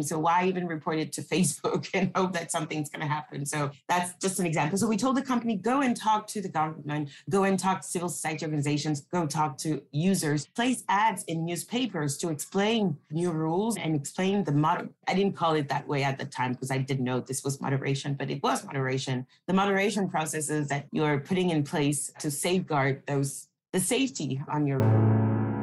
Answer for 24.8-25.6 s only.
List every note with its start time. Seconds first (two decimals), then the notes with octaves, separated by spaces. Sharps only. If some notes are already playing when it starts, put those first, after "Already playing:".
Already playing: C#2 A2 C#3 F#3 A3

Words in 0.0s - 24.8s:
So why even report it to Facebook and hope that something's going to happen? So that's just an example. So we told the company, go and talk to the government, go and talk to civil society organizations, go talk to users, place ads in newspapers to explain new rules and explain the moder- I didn't call it that way at the time because I didn't know this was moderation, but it was moderation. The moderation processes that you're putting in place to safeguard those the safety on your